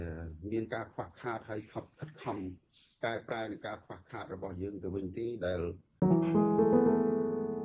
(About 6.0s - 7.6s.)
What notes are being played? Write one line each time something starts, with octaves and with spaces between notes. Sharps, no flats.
F#3
E3
G#3
A3
B3
A3